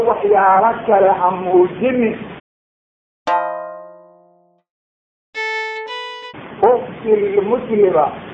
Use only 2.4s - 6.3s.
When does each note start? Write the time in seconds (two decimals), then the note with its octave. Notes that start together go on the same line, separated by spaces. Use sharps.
3.27 F3 E4 F4 D#5
5.35 A4
5.88 B4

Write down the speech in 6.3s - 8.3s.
Uktil muslima